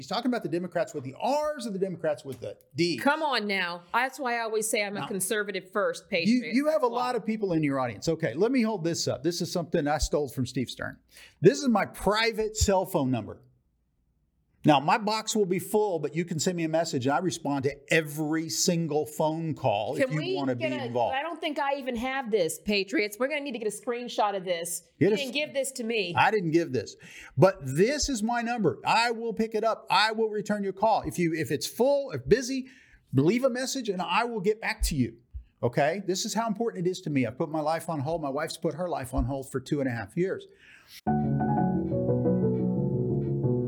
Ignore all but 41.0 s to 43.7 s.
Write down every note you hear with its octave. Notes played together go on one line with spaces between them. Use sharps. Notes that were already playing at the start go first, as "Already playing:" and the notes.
D2 F#5
C#3
D2 F#5
G#5
F#3 F#5
E2
B2 C#5
B2 B4
F#3 B4
B2 A4
F#3
C#2
B2
C#2
C#2
B2